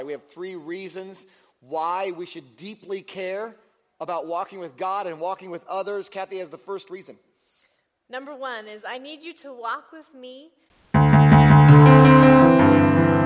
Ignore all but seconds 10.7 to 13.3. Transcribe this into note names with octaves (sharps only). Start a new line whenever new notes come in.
D2
D2
D2
D2
D3
C4
C4
C4
E3
G2
G2
E3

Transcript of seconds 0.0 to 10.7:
We have three reasons why we should deeply care about walking with God and walking with others. Kathy has the first reason. Number one is I need you to walk with me